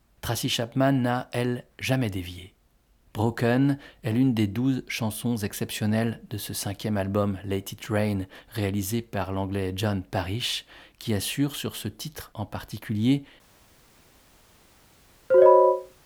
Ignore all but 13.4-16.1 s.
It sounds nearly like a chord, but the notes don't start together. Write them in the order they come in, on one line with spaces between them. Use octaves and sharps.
C5 F#4 C#5 D#5 B5